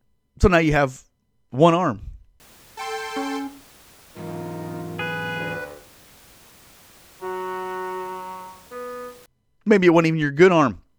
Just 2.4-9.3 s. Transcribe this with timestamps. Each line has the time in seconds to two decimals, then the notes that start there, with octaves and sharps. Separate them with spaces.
2.77 A4 G5 C6
3.16 C#4
4.16 E2 G#2 D#4 F4 A#4
4.99 G#4 B4
5.36 D2
7.22 F#3 F#4
8.71 B3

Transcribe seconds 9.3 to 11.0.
Maybe it wasn't even your good arm.